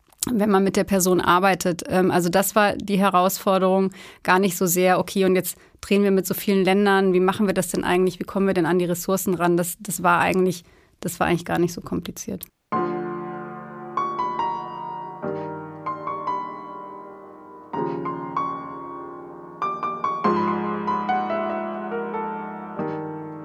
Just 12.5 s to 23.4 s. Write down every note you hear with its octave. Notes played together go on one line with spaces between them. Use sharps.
D2 D3 F3 C6
C#6
B5
A#5
G2 D#3
C6
C#6
B5
D#2 C#3 F3 A#5
C6
C#6
D6
D6
C#6
G#2 F3 C6
B5
C6
B5
F#5
E5
E5
A#4
A4
G2 D#3